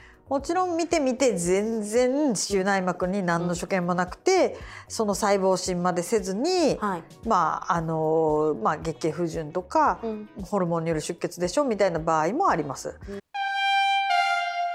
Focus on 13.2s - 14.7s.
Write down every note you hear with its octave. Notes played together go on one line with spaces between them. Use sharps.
G5
F5